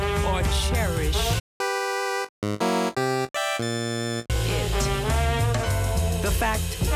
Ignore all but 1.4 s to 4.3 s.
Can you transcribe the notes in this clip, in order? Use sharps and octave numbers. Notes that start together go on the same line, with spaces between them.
G4 B4
G#2
F#3 A#3 E4
C3 G4
D5 E5 G5
A#2 A6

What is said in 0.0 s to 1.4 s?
or cherish